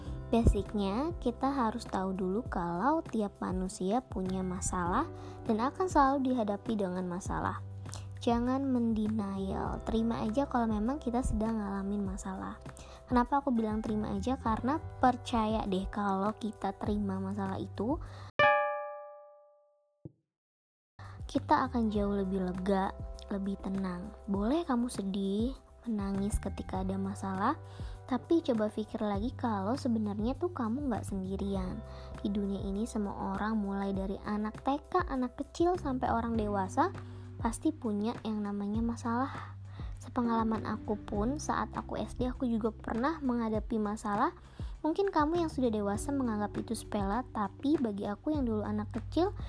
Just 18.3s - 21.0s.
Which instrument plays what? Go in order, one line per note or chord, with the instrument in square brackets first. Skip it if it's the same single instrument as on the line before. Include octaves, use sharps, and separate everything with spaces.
[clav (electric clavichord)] D5 G#5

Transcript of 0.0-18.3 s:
Basicnya, kita harus tahu dulu kalau tiap manusia punya masalah dan akan selalu dihadapi dengan masalah jangan mendenial. Terima aja kalau memang kita sedang ngalamin masalah. Kenapa aku bilang terima aja? Karena percaya deh kalau kita terima masalah itu